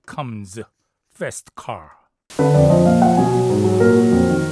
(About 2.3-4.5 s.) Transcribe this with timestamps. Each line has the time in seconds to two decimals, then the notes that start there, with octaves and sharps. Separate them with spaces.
2.39 D3 B4
2.54 F2 D5
2.70 F3 D#5
2.85 A#2 F5
3.02 F3 F#5
3.17 B2 G#5
3.33 F#3
3.50 G#2
3.64 F#3
3.80 A#2 A#4
3.96 F#3
4.12 F2
4.27 D#3